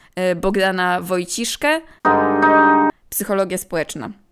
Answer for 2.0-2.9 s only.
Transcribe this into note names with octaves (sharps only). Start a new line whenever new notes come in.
G2 D3 G#3 D#4
D#4